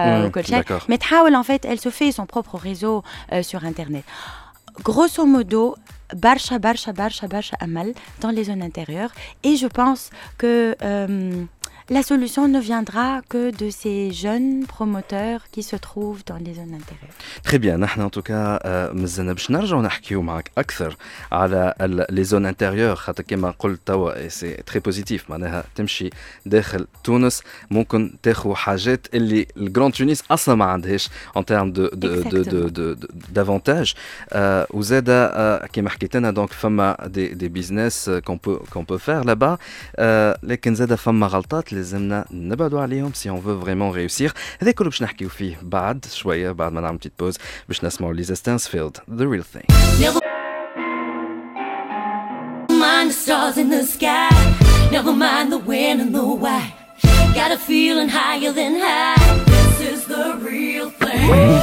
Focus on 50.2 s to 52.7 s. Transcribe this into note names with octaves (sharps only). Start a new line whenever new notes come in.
F4 C#5 D#5
A#2 B3 E4 F4 D5 C6
C#4 D4 G4 G5
G#3 A3 G#5
D#2 B2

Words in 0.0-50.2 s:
euh, Mhm, وكل شيء d'accord. mais تحاول en fait elle se fait son propre réseau euh, sur internet grosso modo برشا برشا برشا برشا امل dans les zones intérieures et je pense que euh, la solution ne viendra que de ces jeunes promoteurs qui se trouvent dans les zones intérieures. très bien نحن en tout cas مازلنا باش نرجعوا نحكيو معك أكثر على les zones intérieures خاطر كما قلت توا c'est très positif معناها تمشي داخل تونس ممكن تاخذ حاجات اللي ال Grand Tunis أصلا ما عندهاش en termes de de de de de d'avantages وزاد آه، كما حكيت لنا donc فما des des business qu'on peut qu'on peut faire là-bas لكن زاد فما غلطات لازمنا نبعدوا عليهم سي اون فو فريمون ريوسير هذا كله باش نحكيو فيه بعد شويه بعد ما نعمل تيت بوز باش نسمعوا ليزا ستانسفيلد ذا ريل ثينج Never